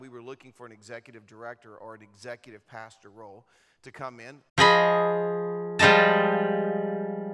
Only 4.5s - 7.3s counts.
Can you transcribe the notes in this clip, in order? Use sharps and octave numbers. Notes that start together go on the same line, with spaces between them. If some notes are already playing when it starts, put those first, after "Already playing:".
F3 G#4 D#5 B5
F3 G3 G#3 D#5 A5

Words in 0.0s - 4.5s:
we were looking for an executive director or an executive pastor role to come in.